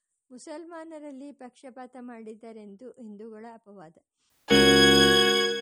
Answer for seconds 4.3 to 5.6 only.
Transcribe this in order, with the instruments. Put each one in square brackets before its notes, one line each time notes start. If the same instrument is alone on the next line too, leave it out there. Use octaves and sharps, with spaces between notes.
[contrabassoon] C#2 [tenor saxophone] F#4 [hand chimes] A#4 [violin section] G#6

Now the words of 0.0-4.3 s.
ಮುಸಲ್ಮಾನರಲ್ಲಿ ಪಕ್ಷಪಾತ ಮಾಡಿದರೆಂದು ಹಿಂದೂಗಳ ಅಪವಾದ.